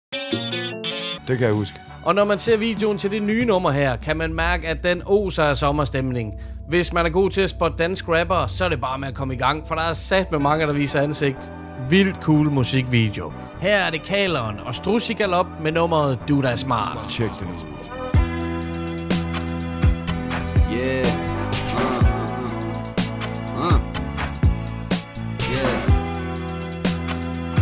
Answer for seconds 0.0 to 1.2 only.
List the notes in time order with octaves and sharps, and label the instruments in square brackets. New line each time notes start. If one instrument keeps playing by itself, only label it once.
[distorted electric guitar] C4 [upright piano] C#4
[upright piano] A#2 [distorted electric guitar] A#3
[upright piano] F3 [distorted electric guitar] B3
[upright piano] A3
[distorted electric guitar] E3
[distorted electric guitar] F3 [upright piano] C#4
[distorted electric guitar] F3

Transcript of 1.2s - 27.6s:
Det kan jeg huske. Og når man ser videoen til det nye nummer her, kan man mærke, at den oser af sommerstemning. Hvis man er god til at spotte dansk rapper, så er det bare med at komme i gang, for der er sat med mange, der viser ansigt. Vildt cool musikvideo. Her er det Kaleren og Strussi Galop med nummeret Du da smart. Tjek det nu. Yeah.